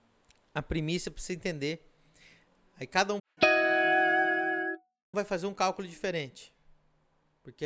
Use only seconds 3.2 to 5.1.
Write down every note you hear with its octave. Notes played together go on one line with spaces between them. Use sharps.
E4 F#4 D#5 F#5 G#6